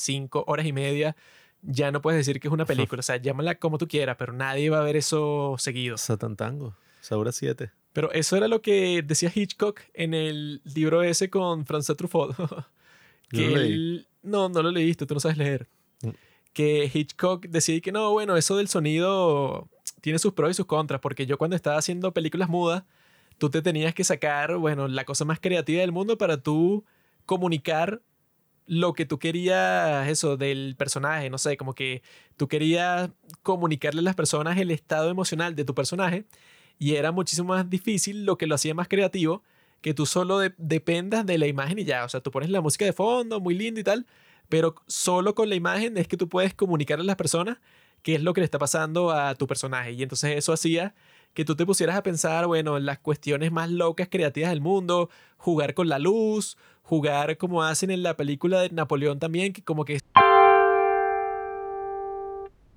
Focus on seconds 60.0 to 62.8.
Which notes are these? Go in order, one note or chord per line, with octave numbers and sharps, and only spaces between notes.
G4 A4 F5 G5 C6